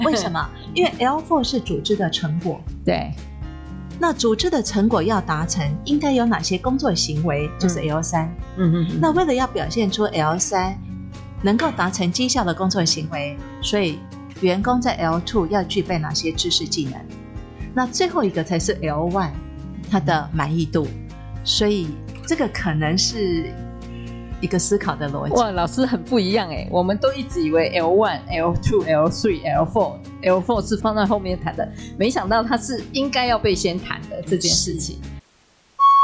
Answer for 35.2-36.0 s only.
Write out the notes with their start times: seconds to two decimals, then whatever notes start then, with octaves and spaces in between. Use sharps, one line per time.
35.79 C#6